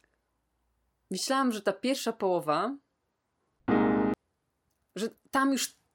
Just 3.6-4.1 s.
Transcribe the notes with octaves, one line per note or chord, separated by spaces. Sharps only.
C2 A#2 G#3 D#4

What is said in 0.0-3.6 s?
myślałam, że ta pierwsza połowa